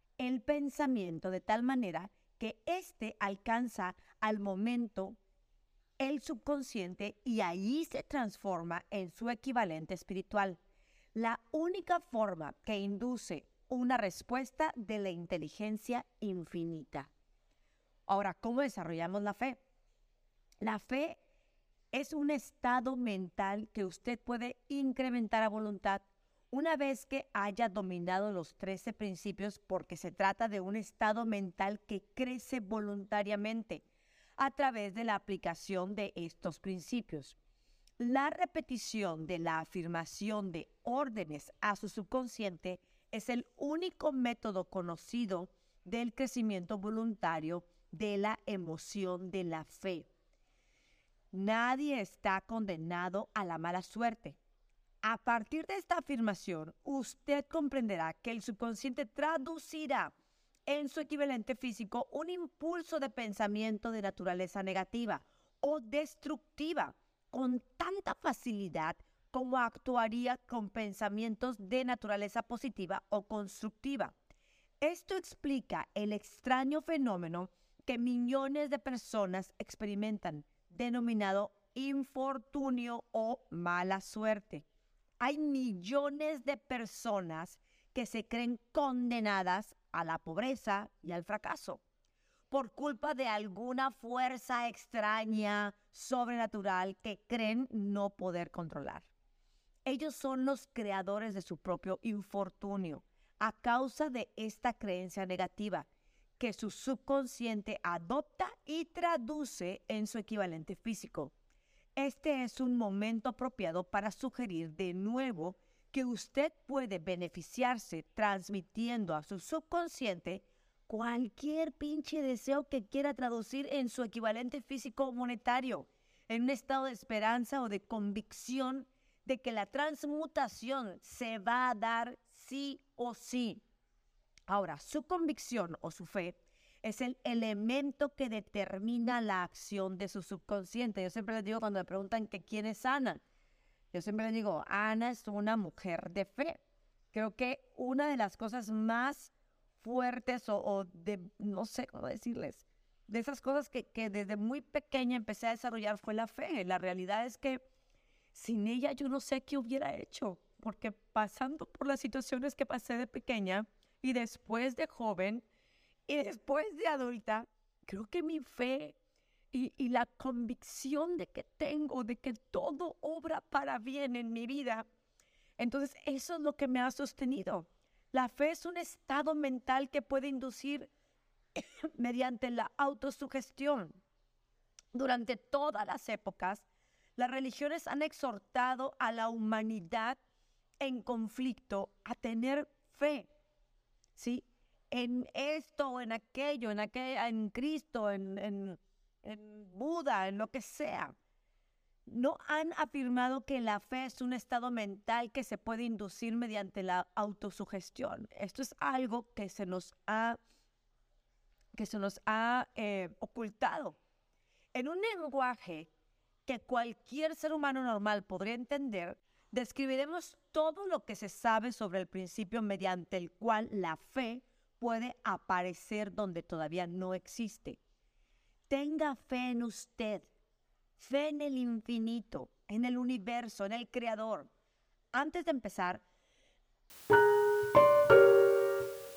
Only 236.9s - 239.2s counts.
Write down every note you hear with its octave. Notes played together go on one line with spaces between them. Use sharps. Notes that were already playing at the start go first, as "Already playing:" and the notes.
G#4 A#5 F#6
D5 C6
G4 A#4 C#5 F6